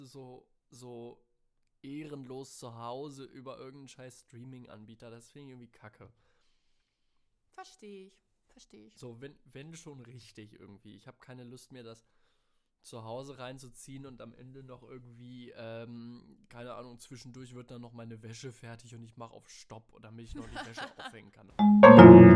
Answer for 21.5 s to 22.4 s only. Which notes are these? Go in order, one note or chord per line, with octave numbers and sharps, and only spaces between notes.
G#3
A#2 A3 A#3 C5 C#5
F#2 B2 E3 F4 C5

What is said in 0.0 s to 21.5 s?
so, so ehrenlos zu Hause über irgendeinen scheiß Streaming-Anbieter. Das finde ich irgendwie kacke. Verstehe ich. Verstehe ich. So, wenn, wenn schon richtig irgendwie. Ich habe keine Lust mehr, das zu Hause reinzuziehen und am Ende noch irgendwie, ähm, keine Ahnung, zwischendurch wird dann noch meine Wäsche fertig und ich mache auf Stopp, damit ich noch die Wäsche aufhängen kann